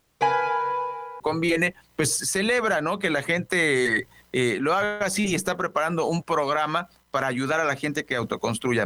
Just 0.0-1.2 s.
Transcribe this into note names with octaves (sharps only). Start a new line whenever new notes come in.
A#4 B4 G#5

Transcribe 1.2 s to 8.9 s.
conviene, pues celebra, ¿no? Que la gente eh, lo haga así y está preparando un programa para ayudar a la gente que autoconstruya.